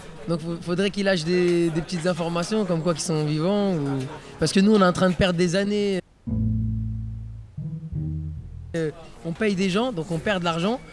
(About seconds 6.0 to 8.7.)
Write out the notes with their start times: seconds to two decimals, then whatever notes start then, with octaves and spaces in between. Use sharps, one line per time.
6.27 A1 F2 A3 B3
7.58 D#3 E3
7.92 E2 D#3
8.37 E1